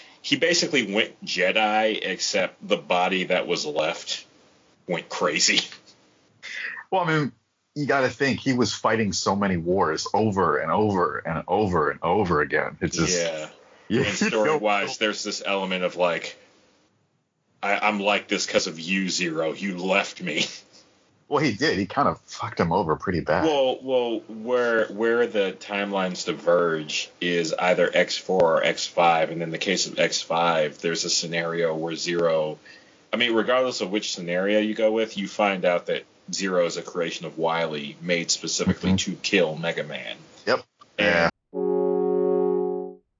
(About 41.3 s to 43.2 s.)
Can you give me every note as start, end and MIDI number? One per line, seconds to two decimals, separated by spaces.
41.54 42.93 54
41.54 42.93 61
41.54 42.93 66
41.54 42.93 68